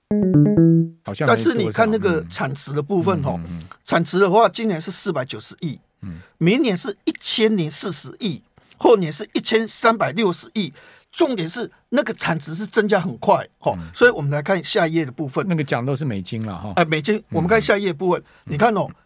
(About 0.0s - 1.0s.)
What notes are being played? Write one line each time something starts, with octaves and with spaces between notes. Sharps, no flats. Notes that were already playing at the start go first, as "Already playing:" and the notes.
G#3
F#3
D3
G#3
E3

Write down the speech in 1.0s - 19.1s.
但是你看那个产值的部分哦，产值的话，今年是四百九十亿，明年是一千零四十亿，后年是一千三百六十亿。重点是那个产值是增加很快哦，所以我们来看下一页的部分。那个讲都是美金了哈，哎，美金，我们看下一页部分，你看哦。